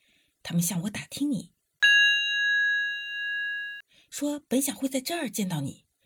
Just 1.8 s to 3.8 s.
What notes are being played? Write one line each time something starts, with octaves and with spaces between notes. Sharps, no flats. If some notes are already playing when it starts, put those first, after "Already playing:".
G#6 F7